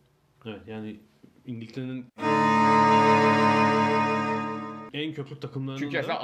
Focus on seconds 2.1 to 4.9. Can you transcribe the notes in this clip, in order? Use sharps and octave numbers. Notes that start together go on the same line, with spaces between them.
A2 D3 D#4